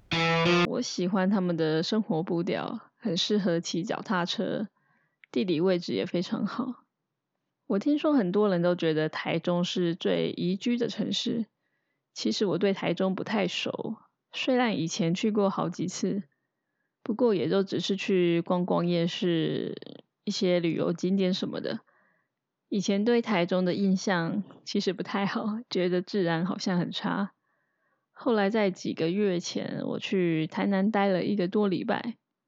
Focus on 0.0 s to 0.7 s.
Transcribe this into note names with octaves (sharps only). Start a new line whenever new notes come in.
E3
F3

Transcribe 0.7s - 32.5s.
我喜欢他们的生活步调，很适合骑脚踏车，地理位置也非常好。我听说很多人都觉得台中是最宜居的城市，其实我对台中不太熟，虽然以前去过好几次，不过也都只是去逛逛夜市、一些旅游景点什么的。以前对台中的印象其实不太好，觉得治安好像很差。后来在几个月前，我去台南待了一个多礼拜，